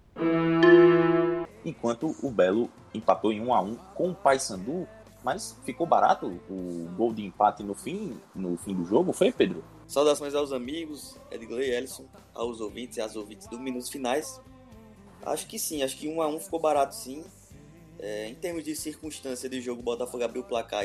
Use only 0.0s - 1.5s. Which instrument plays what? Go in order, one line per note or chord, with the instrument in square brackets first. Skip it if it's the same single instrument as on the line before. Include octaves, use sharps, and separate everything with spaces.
[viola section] E3
[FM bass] F4